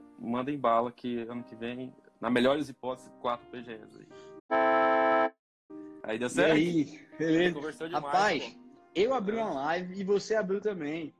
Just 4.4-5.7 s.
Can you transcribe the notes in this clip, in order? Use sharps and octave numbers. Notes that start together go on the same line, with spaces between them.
C4 E4 A4